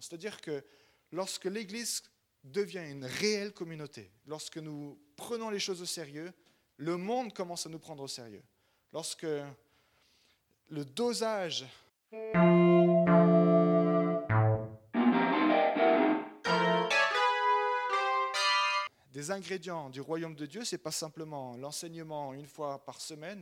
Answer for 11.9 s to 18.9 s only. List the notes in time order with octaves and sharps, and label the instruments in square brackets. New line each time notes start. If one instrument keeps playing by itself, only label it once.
[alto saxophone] A3
[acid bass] F3 [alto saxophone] F4 [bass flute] E5
[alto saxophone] D3 [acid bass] F3
[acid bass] A2
[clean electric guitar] A#3 B3 F4
F3 C4 G4 F5 A#5
G#3 B3 D#4 F5 A5 C6
A#4 D5 D#5 F5 G5
D3 A3 E4 A#4 E5 F#5
A3 C4 D#4 G#4
[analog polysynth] F3 A3 E4 A#4 G6
C#5 D5 E5 G#5 A5
G#4 B4
G4 C5
D5 B5 D#6 F6 G6 C7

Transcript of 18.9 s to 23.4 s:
des ingrédients du royaume de Dieu, ce n'est pas simplement l'enseignement une fois par semaine,